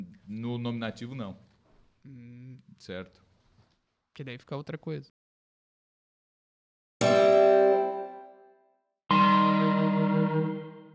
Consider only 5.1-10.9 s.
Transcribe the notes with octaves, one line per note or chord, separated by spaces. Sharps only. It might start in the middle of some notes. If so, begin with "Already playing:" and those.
G3 C4 E4
D#3 G3 C6